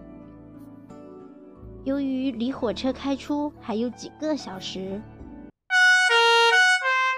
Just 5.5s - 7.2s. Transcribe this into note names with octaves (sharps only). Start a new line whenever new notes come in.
F#5
A#4
F#5
C5